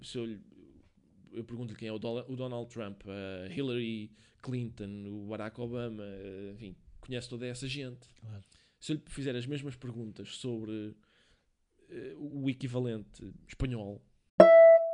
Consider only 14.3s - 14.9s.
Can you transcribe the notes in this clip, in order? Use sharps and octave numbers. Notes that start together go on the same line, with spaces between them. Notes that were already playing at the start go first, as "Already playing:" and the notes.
E5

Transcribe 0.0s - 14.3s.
Se eu, lhe- eu pergunto-lhe quem é o, Donald Trump, a Hillary Clinton, o Barack Obama, eh, enfim, conhece toda essa gente. Claro. Se eu lhe fizer as mesmas perguntas sobre eh, o equivalente espanhol,